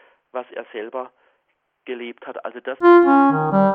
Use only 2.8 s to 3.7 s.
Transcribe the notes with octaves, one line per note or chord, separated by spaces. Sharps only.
F4
C#4
D#3
G3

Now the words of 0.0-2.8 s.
was er selber gelebt hat. Also das,